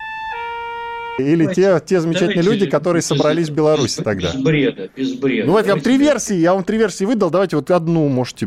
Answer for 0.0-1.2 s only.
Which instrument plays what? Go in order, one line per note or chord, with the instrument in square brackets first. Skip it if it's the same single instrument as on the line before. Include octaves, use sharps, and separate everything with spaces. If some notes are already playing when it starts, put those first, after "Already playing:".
Already playing: [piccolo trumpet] A5
A#4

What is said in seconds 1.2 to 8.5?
Или давайте, те, те замечательные давайте, люди, которые без, собрались в Беларуси без, тогда. Без бреда, без бреда. Ну, вот я вам три версии, я вам три версии выдал, давайте вот одну можете